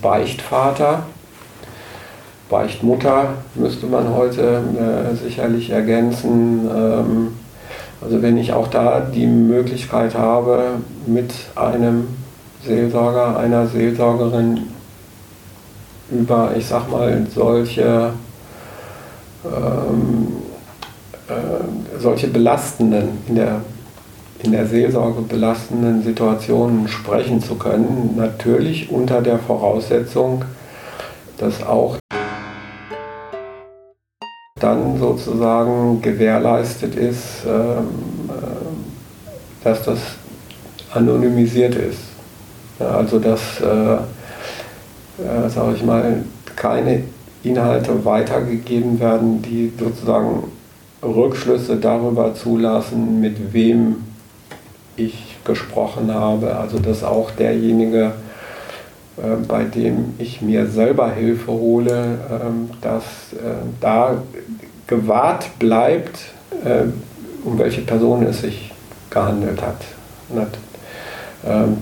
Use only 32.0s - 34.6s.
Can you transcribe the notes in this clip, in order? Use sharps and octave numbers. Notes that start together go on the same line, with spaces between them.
C2 G#2 D4 G#4 F#5
A4 D5
G4 E5
A#5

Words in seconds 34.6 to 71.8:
dann sozusagen gewährleistet ist, ähm, äh, dass das anonymisiert ist. Also dass, äh, äh, sage ich mal, keine Inhalte weitergegeben werden, die sozusagen Rückschlüsse darüber zulassen, mit wem ich gesprochen habe. Also dass auch derjenige, äh, bei dem ich mir selber Hilfe hole, ähm, dass äh, da gewahrt bleibt, äh, um welche Person es sich gehandelt hat. Ähm,